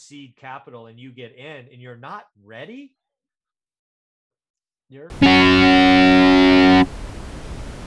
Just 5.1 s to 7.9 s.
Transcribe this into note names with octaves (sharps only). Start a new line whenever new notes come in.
C#4 F#4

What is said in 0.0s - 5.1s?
seed capital and you get in and you're not ready you're,